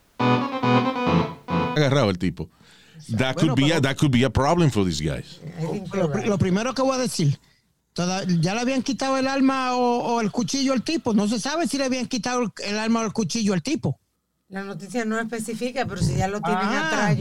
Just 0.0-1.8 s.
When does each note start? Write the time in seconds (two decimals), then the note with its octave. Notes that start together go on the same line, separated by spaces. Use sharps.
0.19 B2 G#3 B3 D4
0.31 D4
0.41 C#4
0.52 C4
0.63 B2 G#3 B3
0.74 C4
0.85 C4
0.95 B3
1.06 F2 C#3 E3 A3
1.48 F2 C#3 E3 A3 B3